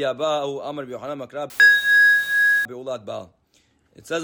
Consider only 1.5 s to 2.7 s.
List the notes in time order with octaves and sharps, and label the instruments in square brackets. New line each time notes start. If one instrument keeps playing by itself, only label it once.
[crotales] G#6